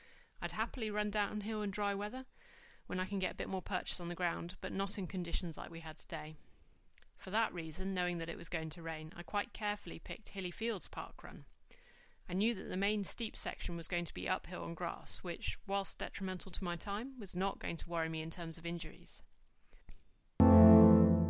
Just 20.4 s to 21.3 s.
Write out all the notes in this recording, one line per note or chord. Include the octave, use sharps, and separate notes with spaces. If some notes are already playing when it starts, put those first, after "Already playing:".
Already playing: F2 E3 A3 C4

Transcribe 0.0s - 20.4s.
I'd happily run downhill in dry weather, when I can get a bit more purchase on the ground, but not in conditions like we had today. For that reason, knowing that it was going to rain, I quite carefully picked Hilly Fields Park Run. I knew that the main steep section was going to be uphill on grass, which, whilst detrimental to my time, was not going to worry me in terms of injuries.